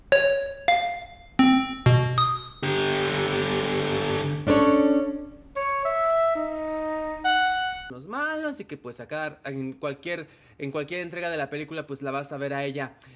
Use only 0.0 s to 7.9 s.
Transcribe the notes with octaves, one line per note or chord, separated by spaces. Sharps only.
C#5
F5
C4
B2
D#6
D3 G4
C#4 D4 A4 B4 C#5
C#5
E5
D#4
F#5